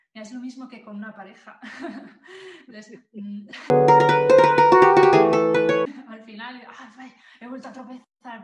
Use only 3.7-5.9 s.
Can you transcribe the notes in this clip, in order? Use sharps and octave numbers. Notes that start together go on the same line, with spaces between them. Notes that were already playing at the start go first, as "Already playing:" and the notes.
Already playing: D3 F#3 B3 G#4
A#4
A#4
B4
C5
A#4
B4
A#4
F#4
G4
F#4
G4
E3 A3 G#4
A4
B4
C#5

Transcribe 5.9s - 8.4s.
al final, he vuelto a tropezar.